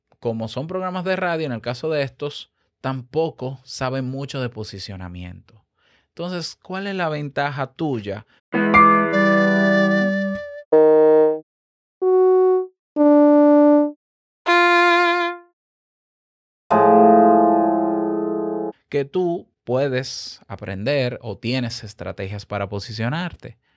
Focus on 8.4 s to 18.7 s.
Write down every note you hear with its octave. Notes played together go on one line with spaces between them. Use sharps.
E3 G#3 B3
D6 C7
G3 D5
D#3
F#4
D4
F4
A2 F3 G#3